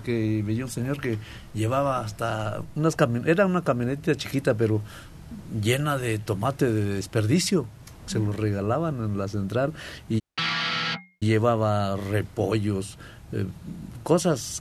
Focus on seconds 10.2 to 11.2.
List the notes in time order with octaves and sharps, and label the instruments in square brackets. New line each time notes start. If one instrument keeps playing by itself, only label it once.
[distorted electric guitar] E3 A#3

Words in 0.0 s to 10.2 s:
que veía un señor que llevaba hasta unas era una camioneta chiquita, pero llena de tomate de desperdicio. Se los regalaban en la central y